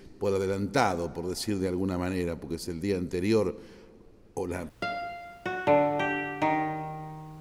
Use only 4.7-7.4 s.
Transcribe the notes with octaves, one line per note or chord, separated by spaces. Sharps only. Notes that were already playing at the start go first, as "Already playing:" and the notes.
F5
F#4
D3
G4
D#3